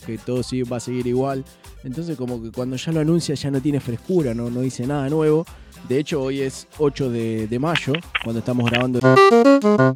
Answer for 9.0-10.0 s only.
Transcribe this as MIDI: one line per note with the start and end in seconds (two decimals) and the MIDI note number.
9.03 9.15 48
9.16 9.27 67
9.31 9.43 58
9.45 9.56 61
9.64 9.76 56
9.78 9.89 48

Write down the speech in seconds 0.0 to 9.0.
que todo sí va a seguir igual. Entonces como que cuando ya lo anuncia ya no tiene frescura, no, no dice nada nuevo. De hecho hoy es 8 de, de mayo, cuando estamos grabando